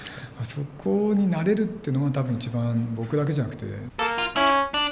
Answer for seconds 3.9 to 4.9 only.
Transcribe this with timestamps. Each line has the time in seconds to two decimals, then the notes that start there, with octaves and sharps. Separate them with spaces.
3.99 A#3 A4
4.18 F4
4.36 C#4 E4
4.74 D4